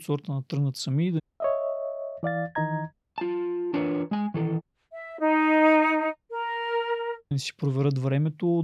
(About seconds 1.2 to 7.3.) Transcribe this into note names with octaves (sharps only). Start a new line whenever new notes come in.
C#5 D#5 E5
E3 D5 F5 A6
D#3 E3 D#5 A#5 G#6
F4 A5
E3 D4 F4 A#4 B4 C#5
G#3 G#5
D#3 E3 A4
E5
D#4
A#4